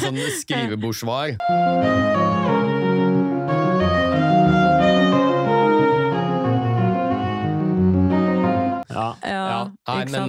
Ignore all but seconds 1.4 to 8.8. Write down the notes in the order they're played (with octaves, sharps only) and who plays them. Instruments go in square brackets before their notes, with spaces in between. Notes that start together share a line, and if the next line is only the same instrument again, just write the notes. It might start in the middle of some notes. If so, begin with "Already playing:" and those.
Already playing: [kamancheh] F5
[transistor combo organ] F3
C4
[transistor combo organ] G#2 [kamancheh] D#5
[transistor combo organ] G#2
[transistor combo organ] F3 [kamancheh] C#5
[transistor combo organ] G#3
[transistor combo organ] C#3 [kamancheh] A#4
[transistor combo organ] C#3
F#3
C#4
C#3
F4
[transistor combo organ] D#3 [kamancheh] C#5
[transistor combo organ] F#3
[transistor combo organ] F2 [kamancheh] D#5
[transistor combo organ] C4
[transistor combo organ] D#3 [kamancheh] F5
[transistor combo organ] F#3
[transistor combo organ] D#2 [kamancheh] F5
[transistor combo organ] C4
[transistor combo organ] F#3 [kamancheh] D#5
[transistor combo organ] C#4
[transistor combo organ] C#3 [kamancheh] C5
[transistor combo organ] F4
[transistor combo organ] G#3 [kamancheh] A#4
[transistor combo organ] D#4
C#3
C#3
[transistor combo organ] F3 [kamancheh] G#4
[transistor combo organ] C4
[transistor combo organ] A#2 [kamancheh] F#4
[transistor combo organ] A#2
[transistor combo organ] F#3 [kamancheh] F4
[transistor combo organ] C4
[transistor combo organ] G#2 [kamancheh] F#4
[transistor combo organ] G#2
D#3
F#3
F#2
C#4
[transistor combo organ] F#3 [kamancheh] D#4
[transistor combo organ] C4
[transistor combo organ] G#2 [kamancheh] F4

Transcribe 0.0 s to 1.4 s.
sånn skrivebordssvar.